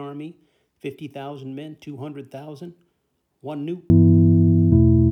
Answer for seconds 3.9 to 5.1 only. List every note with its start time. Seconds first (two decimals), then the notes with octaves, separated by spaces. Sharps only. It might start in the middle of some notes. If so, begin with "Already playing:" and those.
Already playing: G2 E3 B3 E4
4.71 E2 B2 A3 E4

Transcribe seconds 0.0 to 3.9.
army, 50,000 men, 200,000. One nuke